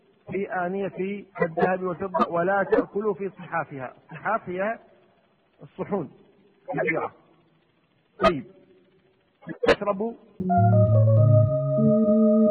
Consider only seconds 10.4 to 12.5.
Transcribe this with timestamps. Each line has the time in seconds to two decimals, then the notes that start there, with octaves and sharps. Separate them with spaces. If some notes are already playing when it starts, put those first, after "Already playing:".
Already playing: F#3
10.49 F5
10.57 A2
10.72 D#5
10.87 A2
10.95 C#5
11.07 C#5
11.17 C#3 D#5
11.47 C#3
11.78 A3
12.08 A3